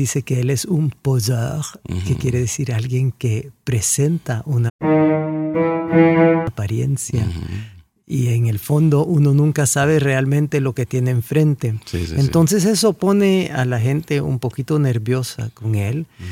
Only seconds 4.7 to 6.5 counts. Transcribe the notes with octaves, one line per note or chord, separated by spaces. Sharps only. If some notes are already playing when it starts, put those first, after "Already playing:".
D#3
E3
E3